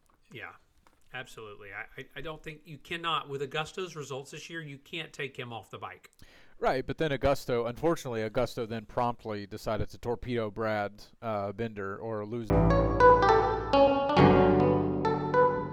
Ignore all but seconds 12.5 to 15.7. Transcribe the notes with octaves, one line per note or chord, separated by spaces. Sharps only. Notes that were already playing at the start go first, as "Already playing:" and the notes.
Already playing: A1 G2 E3 G3
C#5
B4
G4
A4
C#4
D4
G1 G2 D3 F#3 C#4
B3
A4
B4